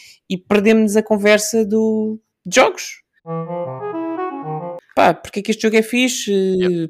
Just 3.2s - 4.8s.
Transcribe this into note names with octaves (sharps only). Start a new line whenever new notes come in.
E3
F3
C3
G#4
E4
F#4
C#4
D#3
F3